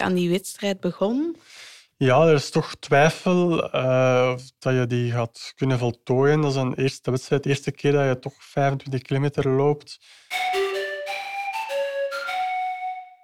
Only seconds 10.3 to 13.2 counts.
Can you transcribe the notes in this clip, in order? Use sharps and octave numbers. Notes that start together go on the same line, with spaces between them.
F#5
G4
D5
G5
A5
C#5
F6
F#5